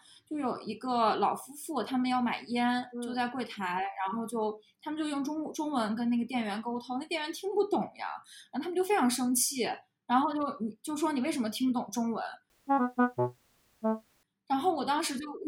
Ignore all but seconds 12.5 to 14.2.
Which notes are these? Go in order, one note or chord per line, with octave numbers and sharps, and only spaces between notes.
C#4
B3
B3
B2
A3